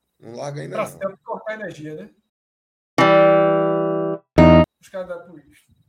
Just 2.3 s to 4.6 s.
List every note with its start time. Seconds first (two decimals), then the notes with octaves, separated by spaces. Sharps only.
2.98 E3 G3
4.38 E2 D#4